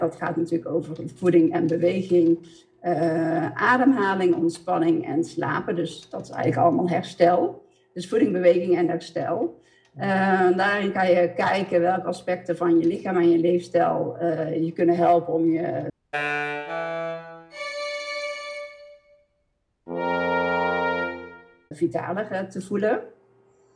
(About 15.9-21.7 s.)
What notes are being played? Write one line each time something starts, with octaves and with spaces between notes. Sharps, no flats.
D3
E3
D5 C#7
F2 A#4